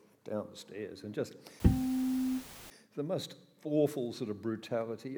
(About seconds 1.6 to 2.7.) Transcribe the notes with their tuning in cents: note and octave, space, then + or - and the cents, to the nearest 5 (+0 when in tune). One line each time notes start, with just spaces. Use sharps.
C4 -25